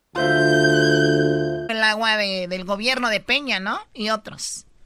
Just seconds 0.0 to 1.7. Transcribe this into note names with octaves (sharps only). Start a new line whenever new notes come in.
D2 F4 C5 E5 G6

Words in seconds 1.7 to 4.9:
del agua del gobierno de Peña, ¿no? Y otros.